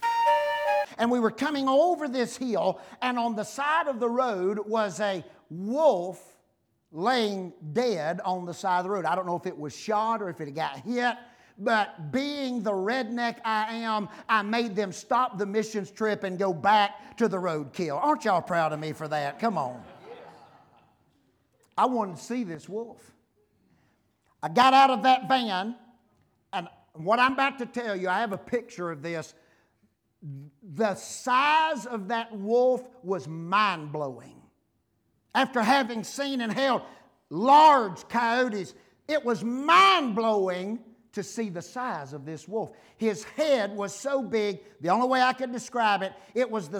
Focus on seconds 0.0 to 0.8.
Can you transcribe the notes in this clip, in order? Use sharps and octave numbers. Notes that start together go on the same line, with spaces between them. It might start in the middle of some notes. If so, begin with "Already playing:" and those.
A#5
D5
G#5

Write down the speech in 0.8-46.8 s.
And we were coming over this hill, and on the side of the road was a wolf laying dead on the side of the road. I don't know if it was shot or if it got hit, but being the redneck I am, I made them stop the missions trip and go back to the roadkill. Aren't y'all proud of me for that? Come on. I wanted to see this wolf. I got out of that van, and what I'm about to tell you, I have a picture of this. The size of that wolf was mind blowing. After having seen and held large coyotes, it was mind blowing to see the size of this wolf. His head was so big, the only way I could describe it, it was the